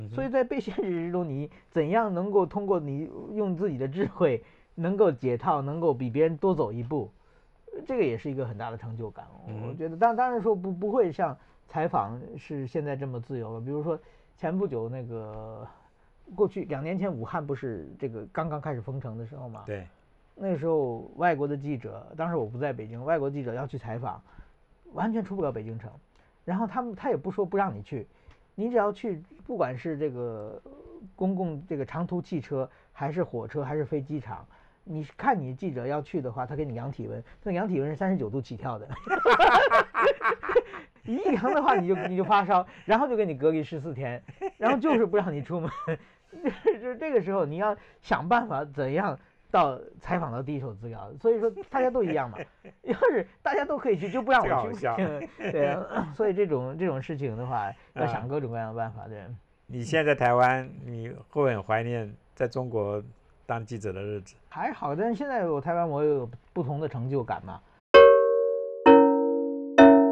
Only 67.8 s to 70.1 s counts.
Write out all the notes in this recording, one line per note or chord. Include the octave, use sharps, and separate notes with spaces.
G4 A#4 C#5
C#4 E4 A#4 C#5
C#4 E4 A#4 C#5 E5